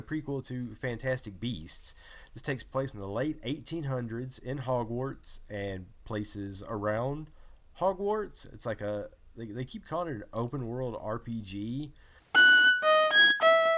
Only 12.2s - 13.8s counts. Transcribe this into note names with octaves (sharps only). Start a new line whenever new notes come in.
F#6
D#5
G#6
E5